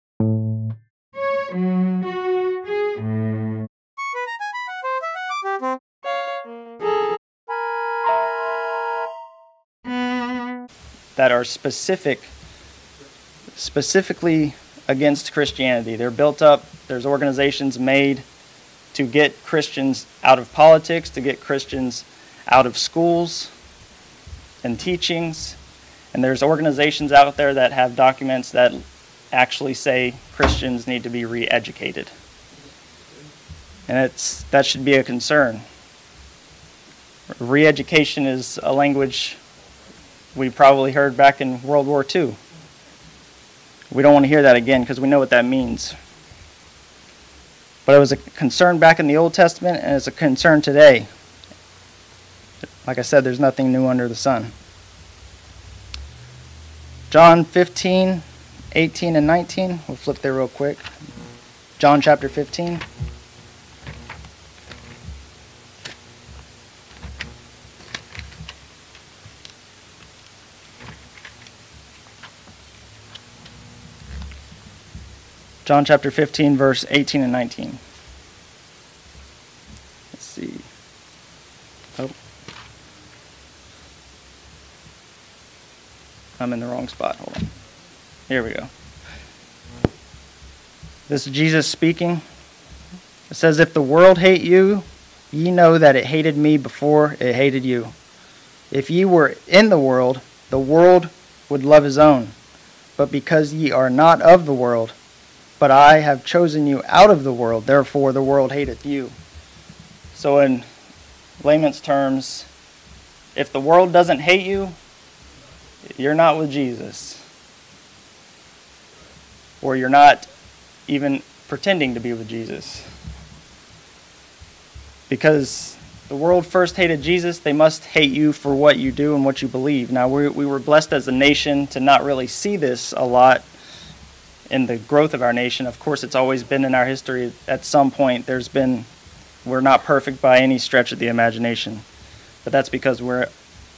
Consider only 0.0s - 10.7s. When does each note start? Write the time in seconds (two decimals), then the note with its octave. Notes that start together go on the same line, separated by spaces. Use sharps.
0.20 A2
1.16 C#5
1.52 F#3
2.05 F#4
2.65 G#4
3.01 A2
3.98 C#6
4.14 B4
4.27 A#5
4.40 G#5
4.54 B5
4.68 F#5
4.84 C5
5.02 E5
5.15 F#5
5.30 D6
5.44 G4
5.61 C4
6.04 C#5 F5
6.45 A#3
6.82 G#4 A4 A#5
7.49 A#4 G#5 B5
8.04 E5 A#5 C6
9.88 B3